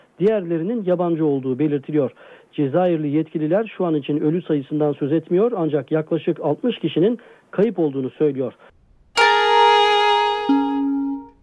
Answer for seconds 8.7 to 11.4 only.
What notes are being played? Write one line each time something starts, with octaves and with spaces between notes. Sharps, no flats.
G#4 A#4 A5
C#4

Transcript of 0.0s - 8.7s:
diğerlerinin yabancı olduğu belirtiliyor. Cezayirli yetkililer şu an için ölü sayısından söz etmiyor ancak yaklaşık 60 kişinin kayıp olduğunu söylüyor.